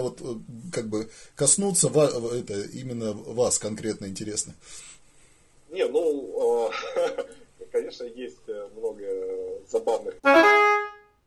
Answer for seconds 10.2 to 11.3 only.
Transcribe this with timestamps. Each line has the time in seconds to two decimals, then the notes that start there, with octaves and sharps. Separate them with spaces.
10.26 C#4
10.34 E4
10.43 G#4